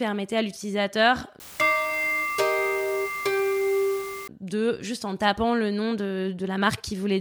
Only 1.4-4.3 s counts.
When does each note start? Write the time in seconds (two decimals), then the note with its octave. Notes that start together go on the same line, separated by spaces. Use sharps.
1.60 D#4 D6 C7
2.38 G4 A#4 D#5
3.25 G4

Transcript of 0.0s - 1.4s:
permettait à l'utilisateur